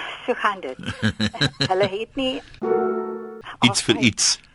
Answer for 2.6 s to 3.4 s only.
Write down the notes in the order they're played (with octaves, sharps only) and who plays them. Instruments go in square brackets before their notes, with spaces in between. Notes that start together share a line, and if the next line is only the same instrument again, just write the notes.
[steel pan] A3 F#4 A4 A#4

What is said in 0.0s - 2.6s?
so gaan dit. Hulle het nie